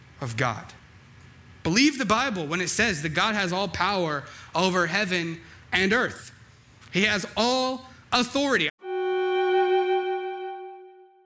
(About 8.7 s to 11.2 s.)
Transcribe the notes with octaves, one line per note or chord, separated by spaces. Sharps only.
F#4 G5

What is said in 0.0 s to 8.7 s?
of God. Believe the Bible when it says that God has all power over heaven and earth. He has all authority.